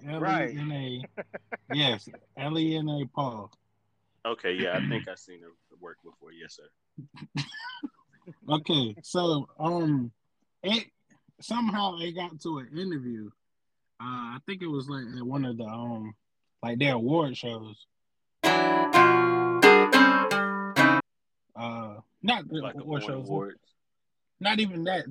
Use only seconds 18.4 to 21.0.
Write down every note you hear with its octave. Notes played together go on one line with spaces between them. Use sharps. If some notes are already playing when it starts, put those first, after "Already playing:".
E3 F#3 D4 E4
B2 F3 F4 F#4
G3 D4 F#4 G#4 A#4
G3 C4 C#4 A4 C5 C#5
G3
C#3 E3 C4 D#4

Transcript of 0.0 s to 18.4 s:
L Right. E N A. Yes, L E N A Paul. Okay, yeah, I think I've seen her work before. Yes, sir. Okay, so um, it somehow it got to an interview. Uh, I think it was like at one of the um, like their award shows.